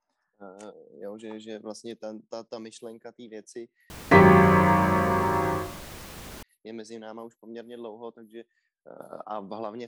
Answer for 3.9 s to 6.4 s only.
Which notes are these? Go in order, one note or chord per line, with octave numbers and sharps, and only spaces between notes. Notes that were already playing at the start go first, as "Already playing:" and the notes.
G#1 F#2 G4 B6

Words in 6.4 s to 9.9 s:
je mezi náma už poměrně dlouho, takže uh, a hlavně